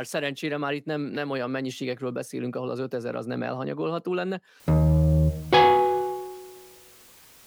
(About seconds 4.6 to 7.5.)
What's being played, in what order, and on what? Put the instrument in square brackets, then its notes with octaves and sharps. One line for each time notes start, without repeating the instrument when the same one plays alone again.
[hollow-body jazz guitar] D#2
F#4 B4 G#5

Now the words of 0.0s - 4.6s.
Szerencsére már itt nem, nem olyan mennyiségekről beszélünk, ahol az 5000 az nem elhanyagolható lenne.